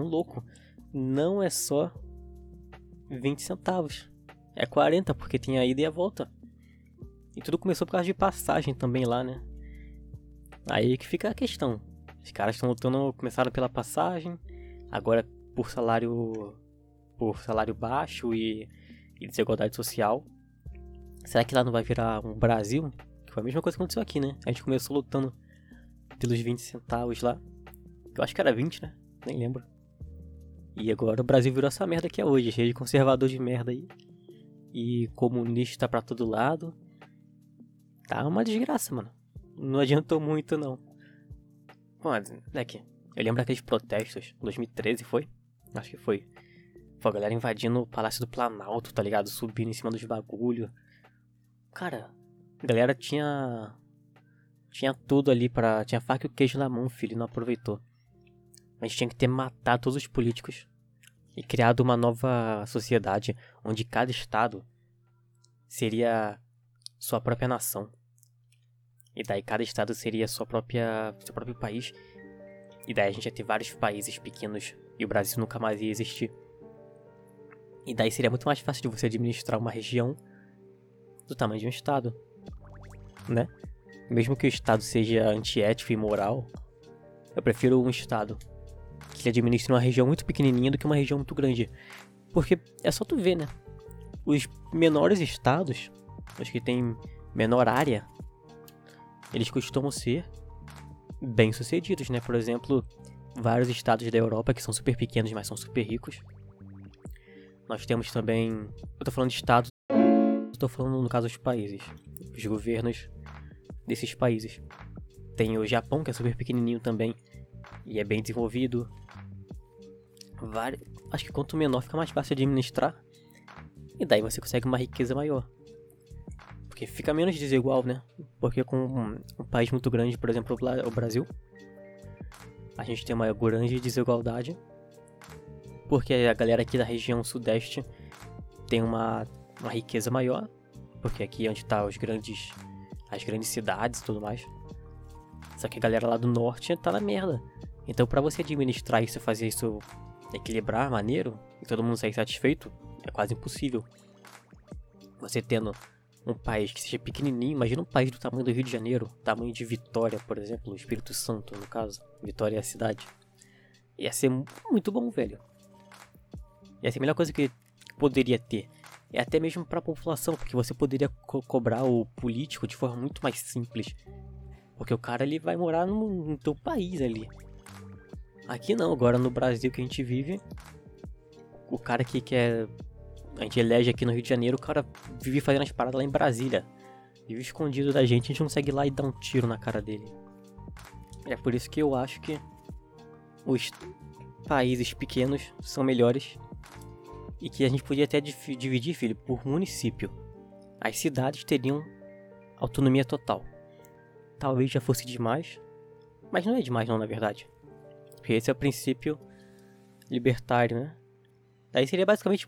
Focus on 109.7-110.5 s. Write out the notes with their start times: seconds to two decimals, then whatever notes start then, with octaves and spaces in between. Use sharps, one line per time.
109.90 C#4
109.93 A3
109.95 E4
109.98 F4